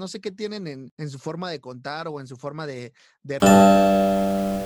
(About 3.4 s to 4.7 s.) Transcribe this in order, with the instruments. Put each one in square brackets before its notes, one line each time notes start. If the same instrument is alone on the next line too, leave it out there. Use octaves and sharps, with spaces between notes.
[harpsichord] G2 A5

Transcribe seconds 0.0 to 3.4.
No sé qué tienen en, en su forma de contar o en su forma de, de